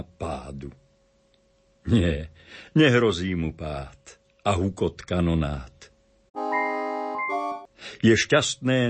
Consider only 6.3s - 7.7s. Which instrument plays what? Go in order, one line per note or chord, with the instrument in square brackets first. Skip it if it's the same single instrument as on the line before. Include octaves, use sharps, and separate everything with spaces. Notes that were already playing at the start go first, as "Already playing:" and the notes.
[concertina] C4 D#4 G#4
[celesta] B5 A#6 C7
C6 C7
[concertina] D4 C#6 D6 [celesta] G4 F5